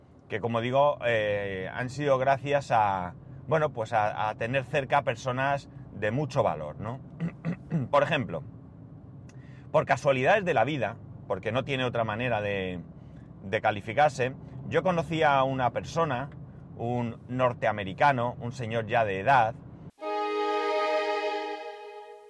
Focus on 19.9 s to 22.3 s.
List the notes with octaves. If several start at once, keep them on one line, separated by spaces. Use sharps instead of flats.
D#4 G#4 A#4 D#5